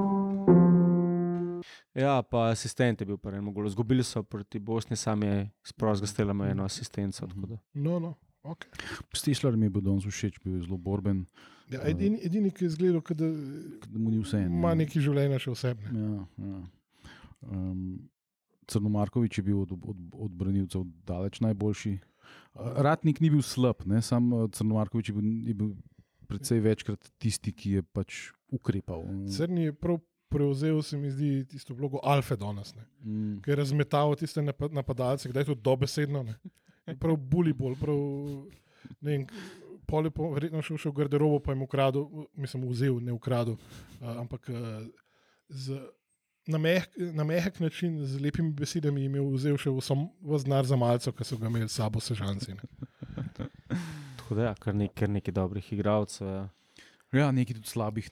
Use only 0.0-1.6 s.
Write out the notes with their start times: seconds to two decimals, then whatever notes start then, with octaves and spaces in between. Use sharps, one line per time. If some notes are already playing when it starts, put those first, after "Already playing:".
Already playing: G3
0.48 F3